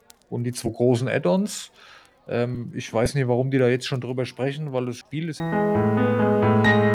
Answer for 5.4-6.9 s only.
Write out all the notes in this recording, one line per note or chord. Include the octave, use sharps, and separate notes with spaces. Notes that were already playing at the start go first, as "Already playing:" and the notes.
Already playing: E3 A#6
G#3
A2
B3
G#3
A2
G#3 A#6